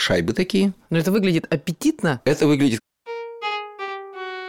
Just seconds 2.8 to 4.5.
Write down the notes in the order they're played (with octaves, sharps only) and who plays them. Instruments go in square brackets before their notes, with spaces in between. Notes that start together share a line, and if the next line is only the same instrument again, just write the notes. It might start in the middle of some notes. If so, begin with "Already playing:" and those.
[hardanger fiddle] A#4
G#4
G4
F#4